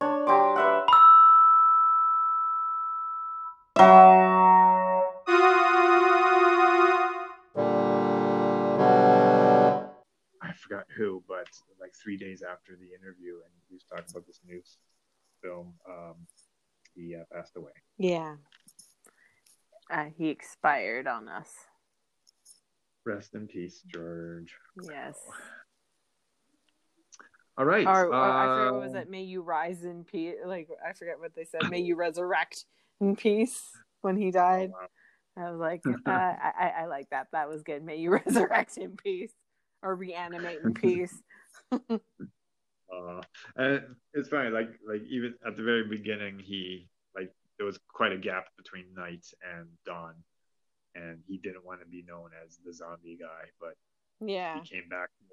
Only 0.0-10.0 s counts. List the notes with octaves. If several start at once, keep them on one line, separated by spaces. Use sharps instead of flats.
D4 C#5
F#3 G4 C6 D6
B4 E5 F#5
B5 E6
F#3 E5
F4 F#4 D#6
A#2 D3 G3
B2 D3 F#3 G3